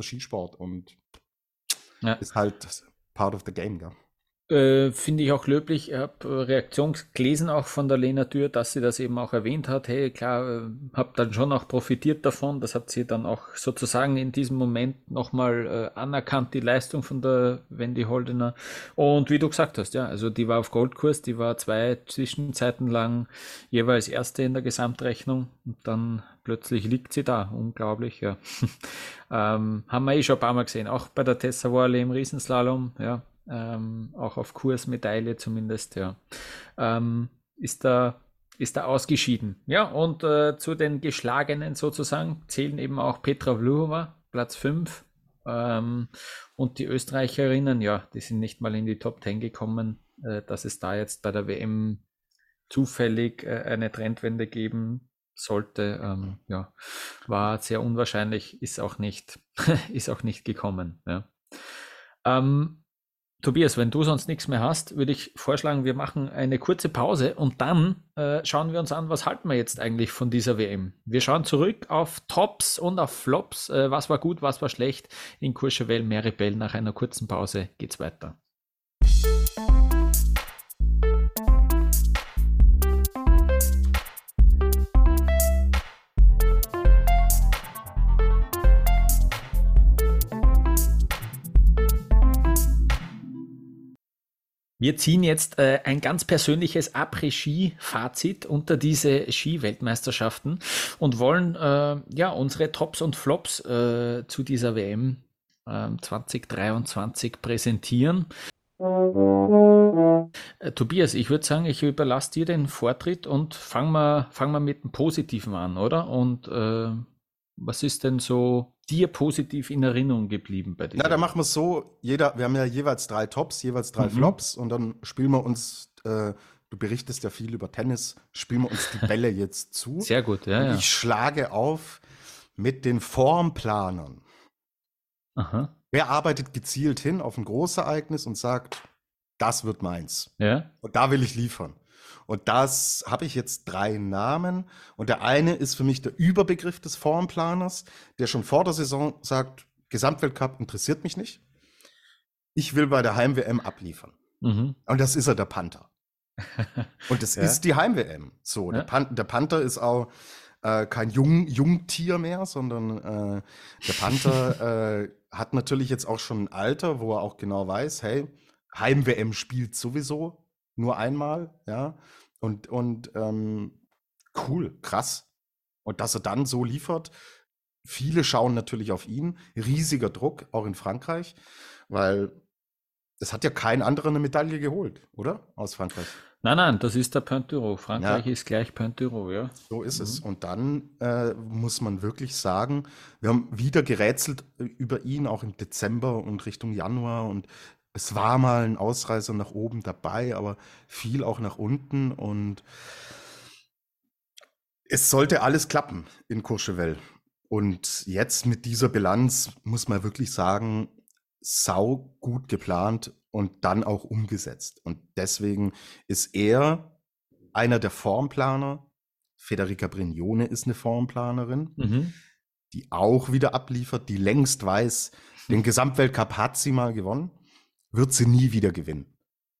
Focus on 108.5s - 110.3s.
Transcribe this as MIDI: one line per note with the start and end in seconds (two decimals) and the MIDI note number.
108.82 109.06 54
109.15 109.48 43
109.48 109.87 56
109.93 110.17 52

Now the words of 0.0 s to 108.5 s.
Skisport und ja. ist halt part of the game, ja. Äh, Finde ich auch löblich. Ich habe äh, Reaktion gelesen auch von der Lena Tür, dass sie das eben auch erwähnt hat. Hey, klar, äh, habe dann schon auch profitiert davon. Das hat sie dann auch sozusagen in diesem Moment nochmal äh, anerkannt, die Leistung von der Wendy Holdener. Und wie du gesagt hast, ja, also die war auf Goldkurs, die war zwei Zwischenzeiten lang jeweils Erste in der Gesamtrechnung und dann plötzlich liegt sie da. Unglaublich, ja. ähm, haben wir eh schon ein paar Mal gesehen, auch bei der Tessa Worley im Riesenslalom, ja ähm, auch auf Kursmedaille zumindest, ja, ähm, ist da ist da ausgeschieden. Ja, und äh, zu den Geschlagenen sozusagen zählen eben auch Petra Vlhova, Platz 5, ähm, und die Österreicherinnen, ja, die sind nicht mal in die Top 10 gekommen, äh, dass es da jetzt bei der WM zufällig äh, eine Trendwende geben sollte, ähm, ja, war sehr unwahrscheinlich, ist auch nicht, ist auch nicht gekommen. Ja. Ähm, Tobias, wenn du sonst nichts mehr hast, würde ich vorschlagen, wir machen eine kurze Pause und dann äh, schauen wir uns an, was halten wir jetzt eigentlich von dieser WM. Wir schauen zurück auf Tops und auf Flops. Äh, was war gut, was war schlecht in Courchevel, Meribel. Nach einer kurzen Pause geht's weiter. Wir ziehen jetzt äh, ein ganz persönliches Après-Ski-Fazit unter diese Ski-Weltmeisterschaften und wollen äh, ja unsere Tops und Flops äh, zu dieser WM 2023 ähm, präsentieren.